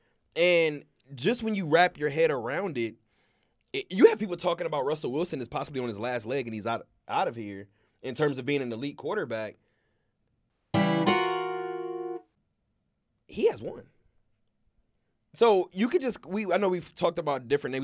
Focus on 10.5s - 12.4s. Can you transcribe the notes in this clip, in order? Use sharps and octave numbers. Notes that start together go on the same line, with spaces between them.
C#3 E3 G3 E4
F4 F#4 A#4 F#5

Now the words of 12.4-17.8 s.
He has one. So you could just we I know we've talked about different names.